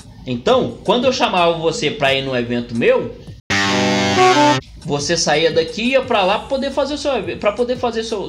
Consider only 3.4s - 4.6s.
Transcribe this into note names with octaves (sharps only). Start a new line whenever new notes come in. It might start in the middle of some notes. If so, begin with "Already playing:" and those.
G2
B2
C3 F#4
D4